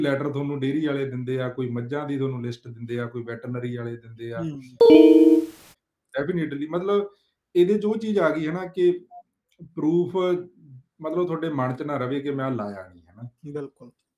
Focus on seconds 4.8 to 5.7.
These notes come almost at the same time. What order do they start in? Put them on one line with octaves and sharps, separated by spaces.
A#4 A4 D#4 E4